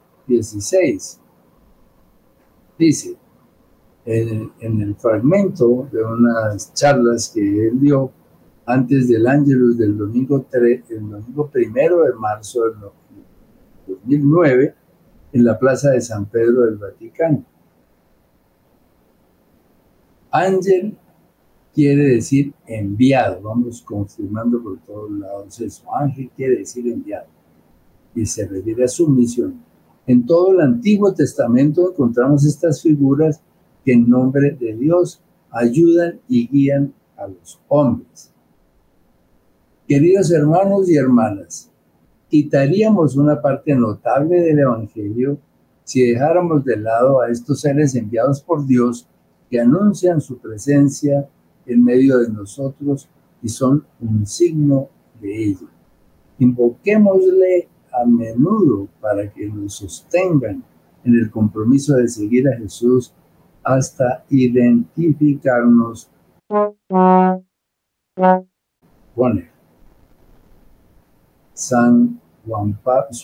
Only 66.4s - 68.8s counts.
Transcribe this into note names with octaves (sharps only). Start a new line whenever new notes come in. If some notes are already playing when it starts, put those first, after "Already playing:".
G#3
F#3
F#3